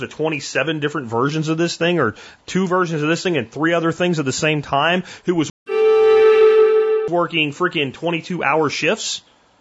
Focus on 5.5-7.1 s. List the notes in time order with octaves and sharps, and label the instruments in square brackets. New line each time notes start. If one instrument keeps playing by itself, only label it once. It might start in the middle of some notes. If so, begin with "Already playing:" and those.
[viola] G4 A4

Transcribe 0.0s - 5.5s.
to 27 different versions of this thing, or two versions of this thing, and three other things at the same time, who was